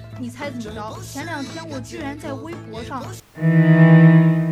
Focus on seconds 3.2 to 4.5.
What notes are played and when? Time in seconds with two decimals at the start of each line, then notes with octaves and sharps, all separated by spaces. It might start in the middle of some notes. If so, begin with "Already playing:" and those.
3.37 D#3 E3